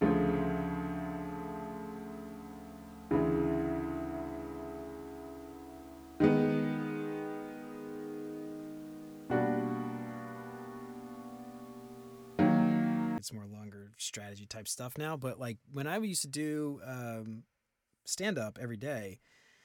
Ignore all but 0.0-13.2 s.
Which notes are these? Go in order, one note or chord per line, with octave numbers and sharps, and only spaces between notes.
D2 C#3 F3 A3
D2 C#3 E3
D#3 G#3 B3
B2 G3 A#3 D4 F#4
D#3 F#3 A#3